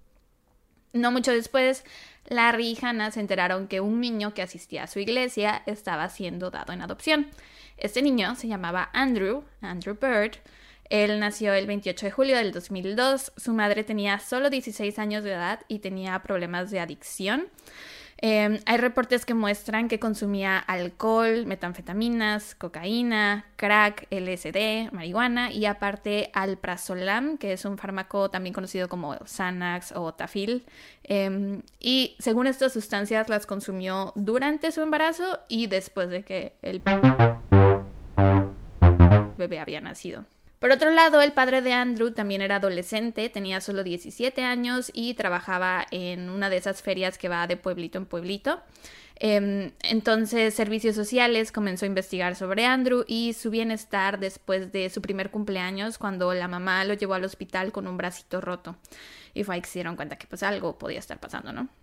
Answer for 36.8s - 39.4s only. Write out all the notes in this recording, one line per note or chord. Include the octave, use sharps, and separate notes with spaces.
G3
C3
A#2
G2
G2
F2
F2
G#2